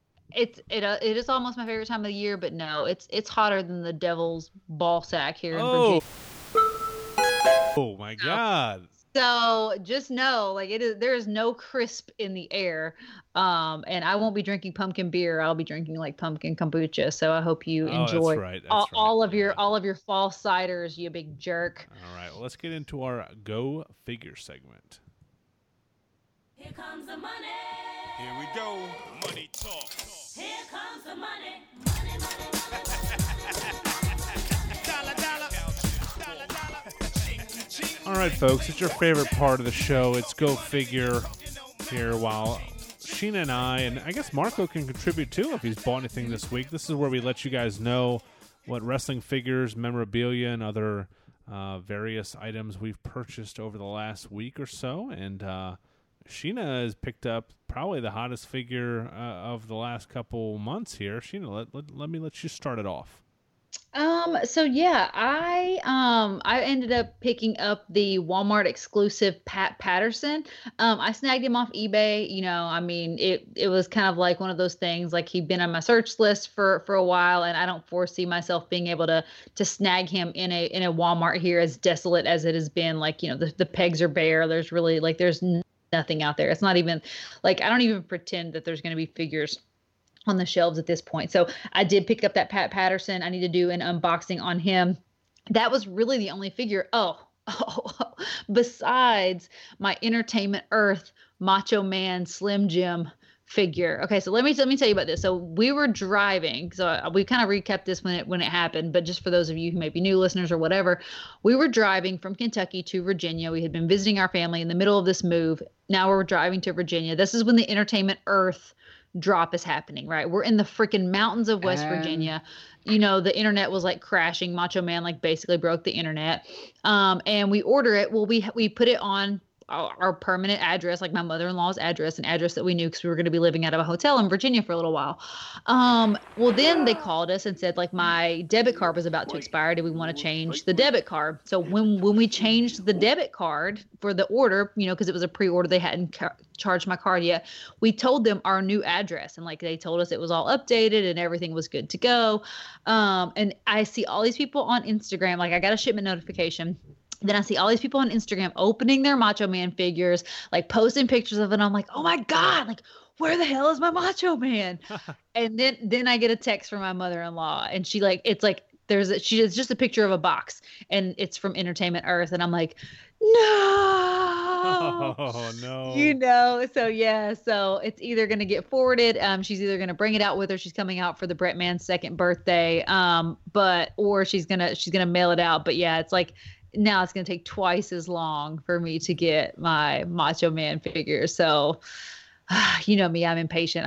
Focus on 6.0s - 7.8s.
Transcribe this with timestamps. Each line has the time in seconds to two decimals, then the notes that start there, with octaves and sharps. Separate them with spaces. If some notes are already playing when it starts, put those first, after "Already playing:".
6.55 A4 E6
7.18 B4 G#5
7.45 C5 E5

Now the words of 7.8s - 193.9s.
Oh my God! So just know, like it is, there is no crisp in the air, um, and I won't be drinking pumpkin beer. I'll be drinking like pumpkin kombucha. So I hope you Oh, that's enjoy right, that's all, right. all of your Yeah. all of your fall ciders, you big jerk. All right, well, let's get into our go figure segment. Here comes the money. Here we go. Money talk. Here comes the money. Money, money, All right, folks, it's your favorite part of the show. It's Go Figure here while Sheena and I, and I guess Marco can contribute too if he's bought anything this week. This is where we let you guys know what wrestling figures, memorabilia, and other uh, various items we've purchased over the last week or so. And uh, Sheena has picked up probably the hottest figure uh, of the last couple months here. Sheena, let, let, let me let you start it off. Um, so yeah, I um I ended up picking up the Walmart exclusive Pat Patterson. Um, I snagged him off eBay. You know, I mean, it it was kind of like one of those things. Like he'd been on my search list for for a while, and I don't foresee myself being able to to snag him in a in a Walmart here as desolate as it has been. Like you know, the the pegs are bare. There's really like there's nothing out there. It's not even like I don't even pretend that there's going to be figures on the shelves at this point. So I did pick up that Pat Patterson. I need to do an unboxing on him. That was really the only figure. Oh, oh, besides my Entertainment Earth Macho Man Slim Jim figure. Okay, so let me let me tell you about this. So we were driving. So we kind of recapped this when it when it happened, but just for those of you who may be new listeners or whatever, we were driving from Kentucky to Virginia. We had been visiting our family in the middle of this move. Now we're driving to Virginia. This is when the Entertainment Earth drop is happening, right? We're in the freaking mountains of West Um. Virginia. You know, the internet was like crashing. Macho Man like basically broke the internet. Um, and we order it. Well, we we put it on our, permanent address, like my mother in law's address, an address that we knew because we were going to be living out of a hotel in Virginia for a little while. Um, well, then they called us and said like my debit card was about to expire. Do we want to change the debit card? So when when we changed the debit card for the order, you know, because it was a pre-order, they hadn't ca- charged my card yet. We told them our new address, and like they told us it was all updated and everything was good to go. Um, and I see all these people on Instagram. Like I got a shipment notification. Then I see all these people on Instagram opening their Macho Man figures, like posting pictures of it. I'm like, oh my god, like where the hell is my Macho Man? and then then I get a text from my mother-in-law, and she like it's like there's a, she it's just a picture of a box, and it's from Entertainment Earth, and I'm like, no. Oh no. You know, so yeah, so it's either going to get forwarded. Um, she's either going to bring it out with her. She's coming out for the Bret Man's second birthday. Um, but or she's gonna she's gonna mail it out. But yeah, it's like now it's going to take twice as long for me to get my Macho Man figure. So, you know me, I'm impatient.